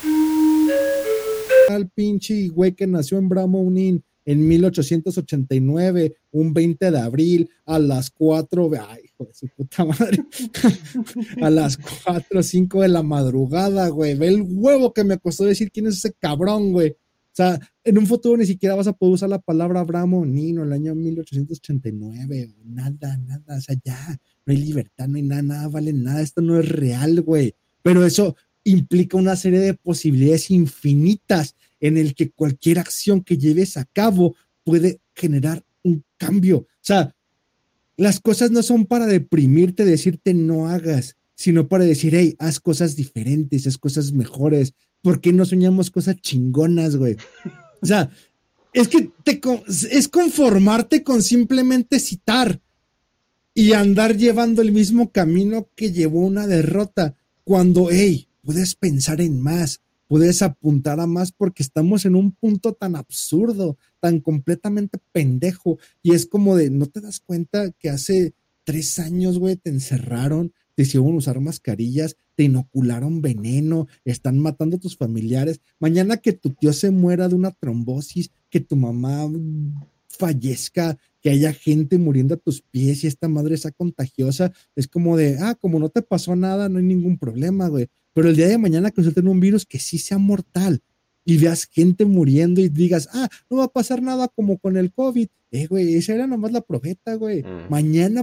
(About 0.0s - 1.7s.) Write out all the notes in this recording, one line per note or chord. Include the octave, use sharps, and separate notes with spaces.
D#4
C#5
A4
C5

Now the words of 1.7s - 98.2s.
al pinche güey que nació en Bramounin en 1889, un 20 de abril, a las 4, ay, hijo de su puta madre, a las 4 o 5 de la madrugada, güey, ve el huevo que me costó decir quién es ese cabrón, güey. O sea, en un futuro ni siquiera vas a poder usar la palabra Abramo Nino, el año 1889, nada, nada, o sea, ya, no hay libertad, no hay nada, nada vale nada, esto no es real, güey. Pero eso implica una serie de posibilidades infinitas en el que cualquier acción que lleves a cabo puede generar un cambio. O sea, las cosas no son para deprimirte, decirte no hagas, sino para decir, hey, haz cosas diferentes, haz cosas mejores, ¿por qué no soñamos cosas chingonas, güey? O sea, es que te, es conformarte con simplemente citar y andar llevando el mismo camino que llevó una derrota, cuando, hey, puedes pensar en más, puedes apuntar a más porque estamos en un punto tan absurdo, tan completamente pendejo, y es como de, ¿no te das cuenta que hace tres años, güey, te encerraron, te hicieron usar mascarillas, te inocularon veneno, están matando a tus familiares. Mañana que tu tío se muera de una trombosis, que tu mamá fallezca, que haya gente muriendo a tus pies y esta madre sea contagiosa, es como de, ah, como no te pasó nada, no hay ningún problema, güey. Pero el día de mañana que suelten un virus que sí sea mortal, y veas gente muriendo y digas, ah, no va a pasar nada como con el COVID. Eh, güey, esa era nomás la profeta, güey. Mm. Mañana